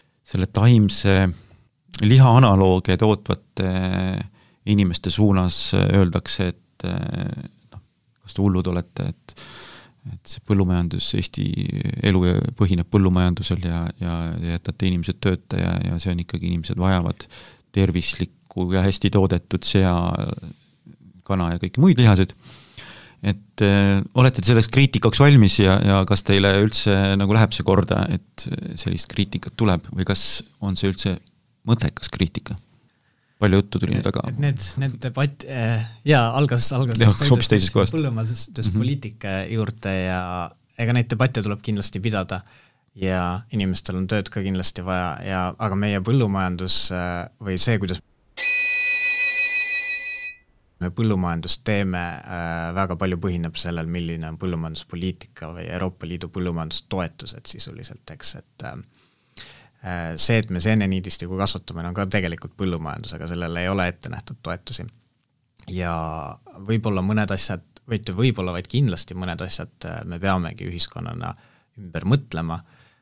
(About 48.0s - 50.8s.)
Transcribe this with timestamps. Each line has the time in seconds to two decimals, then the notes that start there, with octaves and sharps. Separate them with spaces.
48.38 B6 D#7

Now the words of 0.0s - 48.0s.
selle taimse liha analoogia tootvate inimeste suunas öeldakse, et eh, noh, kas te hullud olete, et et see põllumajandus, Eesti elu põhineb põllumajandusel ja, ja jätate inimesed tööta ja, ja see on ikkagi, inimesed vajavad tervislik, paraku ja hästi toodetud sea, kana ja kõiki muid lihaseid, et äh, olete te selleks kriitikaks valmis ja, ja kas teile üldse nagu läheb see korda, et sellist kriitikat tuleb või kas on see üldse mõttekas kriitika? palju juttu tuli nüüd aga? Need, need debatt äh,, jaa, algas, algas põllumajanduspoliitika mm -hmm. juurde ja ega neid debatte tuleb kindlasti pidada ja inimestel on tööd ka kindlasti vaja ja aga meie põllumajandus äh, või see, kuidas